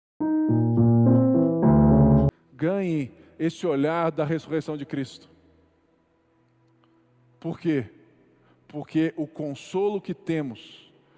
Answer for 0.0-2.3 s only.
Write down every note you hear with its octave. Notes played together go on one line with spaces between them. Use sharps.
D#4
A#2
A#2
C4
E3
D2
C#3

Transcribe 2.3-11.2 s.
ganhe esse olhar da ressurreição de Cristo. Por quê? Porque o consolo que temos